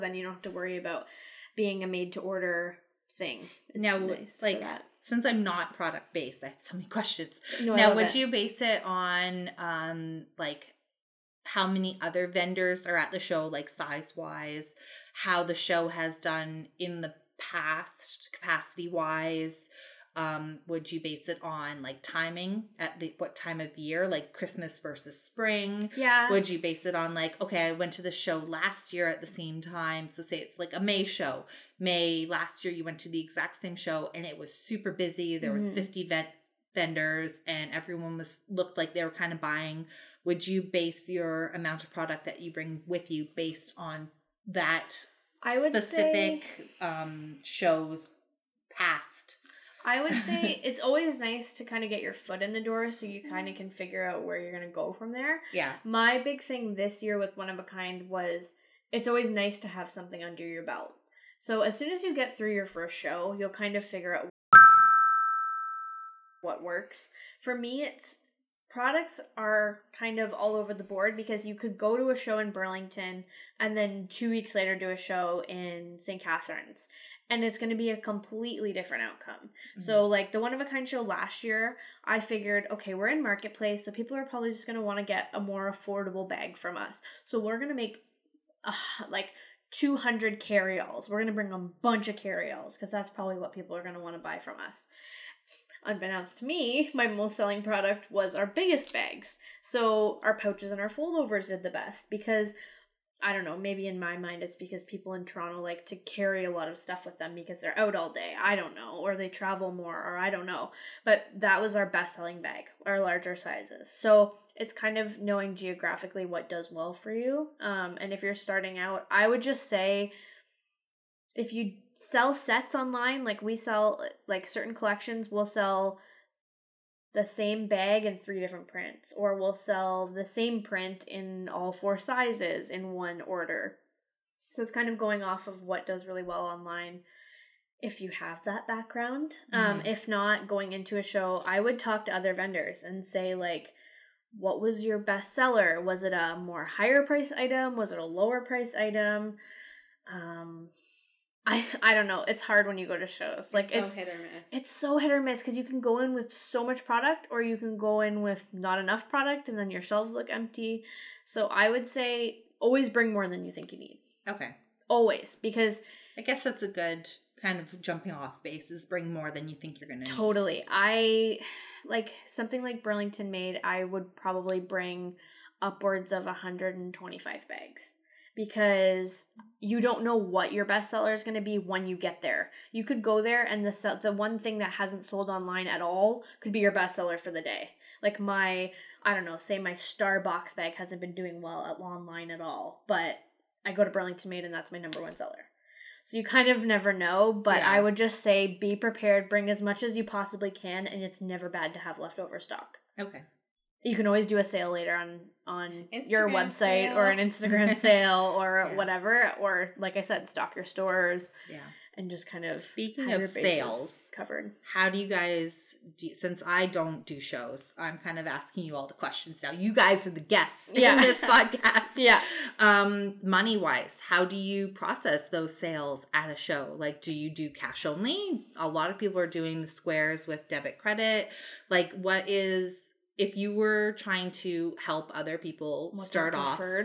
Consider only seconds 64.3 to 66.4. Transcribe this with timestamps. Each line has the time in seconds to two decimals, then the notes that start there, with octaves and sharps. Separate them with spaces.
64.53 E6 G6